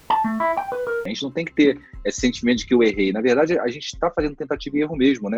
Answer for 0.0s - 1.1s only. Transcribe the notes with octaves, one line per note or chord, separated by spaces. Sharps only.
A5
A3
E4
G5
B4
A#4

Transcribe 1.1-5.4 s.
A gente não tem que ter esse sentimento de que eu errei. Na verdade, a gente está fazendo tentativa e erro mesmo, né?